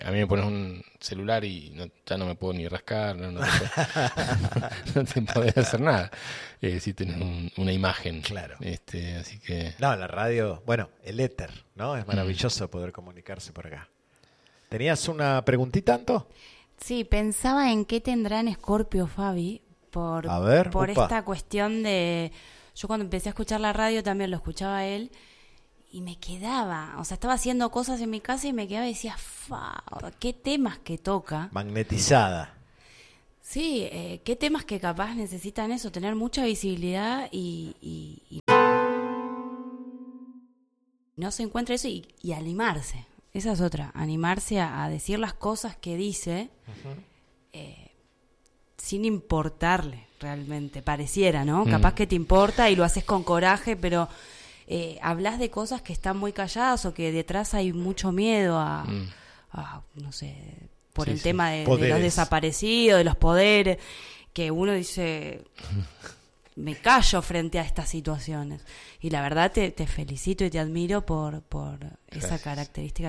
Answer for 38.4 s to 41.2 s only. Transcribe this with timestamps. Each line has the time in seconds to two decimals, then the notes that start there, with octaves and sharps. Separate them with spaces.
38.48 B3 C4 A4 B4